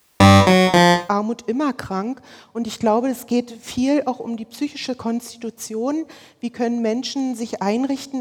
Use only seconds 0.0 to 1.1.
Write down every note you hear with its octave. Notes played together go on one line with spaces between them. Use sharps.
G2 G3
F#3
F3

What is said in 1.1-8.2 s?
Armut immer krank? Und ich glaube, es geht viel auch um die psychische Konstitution. Wie können Menschen sich einrichten